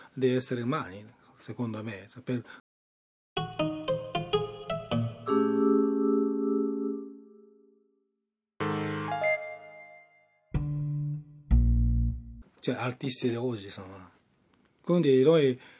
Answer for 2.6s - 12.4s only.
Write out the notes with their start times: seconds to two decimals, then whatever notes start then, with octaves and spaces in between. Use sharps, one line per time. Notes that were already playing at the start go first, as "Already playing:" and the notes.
3.37 F#4
3.60 D#4
3.88 C5
4.15 F4
4.33 G#4
4.70 E5
4.92 A#2
5.26 A3 C#4 G4 G#4 D6 E6
8.60 G#2 D#3 A4
9.08 F5 G#5
9.21 D#5 C7
10.54 D3
11.51 A#1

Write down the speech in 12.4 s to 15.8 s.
cioè artisti di oggi, insomma. Quindi noi